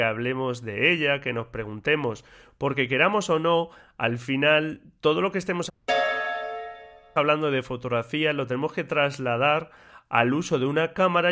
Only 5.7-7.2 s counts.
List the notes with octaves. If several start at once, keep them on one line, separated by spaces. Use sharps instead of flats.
A4 C#5 D#5 F5